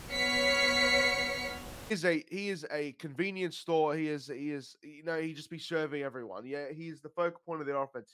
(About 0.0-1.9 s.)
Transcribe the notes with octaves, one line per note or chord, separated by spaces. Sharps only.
B3 C#5 F6 B6 C#7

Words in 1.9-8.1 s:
is a he is a convenience store. He is he is you know he just be serving everyone. Yeah, he's the focal point of the offense.